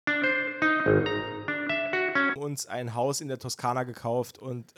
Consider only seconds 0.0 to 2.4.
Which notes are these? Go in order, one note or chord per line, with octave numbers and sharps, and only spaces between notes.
D4
C5
D#4
G#1
A#5
D4
E5
F#4
C#4